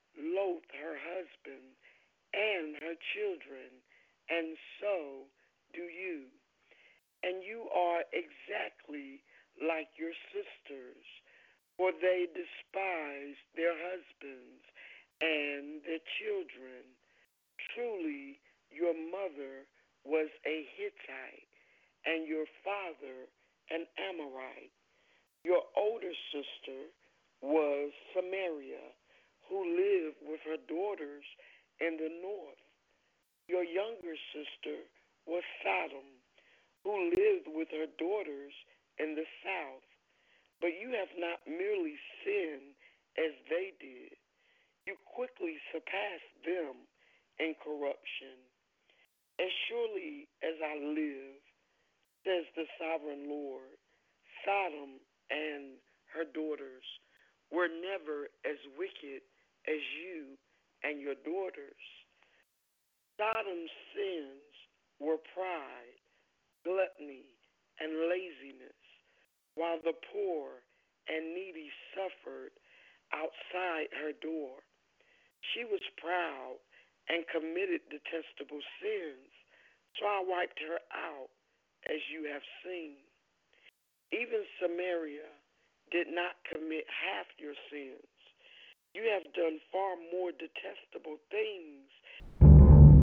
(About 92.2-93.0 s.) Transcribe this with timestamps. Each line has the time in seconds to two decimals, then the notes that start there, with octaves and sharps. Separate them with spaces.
92.41 C#2 D3 D#3 G3
92.55 D#1 D2
92.68 G1 D2 D3
92.86 B1